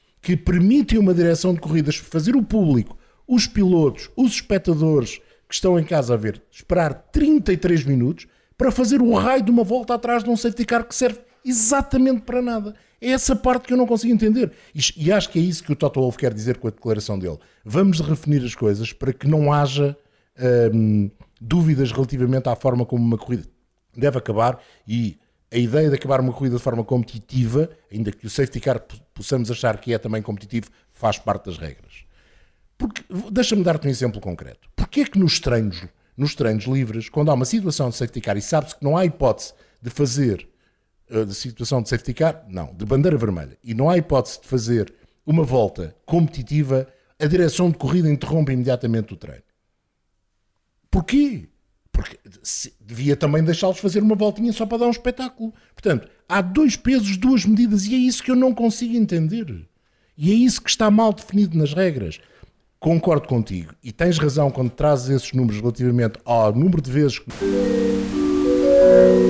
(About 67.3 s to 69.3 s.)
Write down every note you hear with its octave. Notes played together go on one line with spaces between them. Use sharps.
G3 A#3 D4 G4
B4
A#4
B3 D4 F#4
B4
C#5
F#3 B3 F#4 C#5
B4
A#4